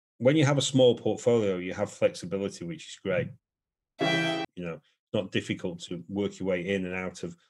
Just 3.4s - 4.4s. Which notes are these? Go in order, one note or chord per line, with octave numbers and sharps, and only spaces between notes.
C#3 E3 E5 G5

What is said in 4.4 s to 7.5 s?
You know, it's not difficult to work your way in and out of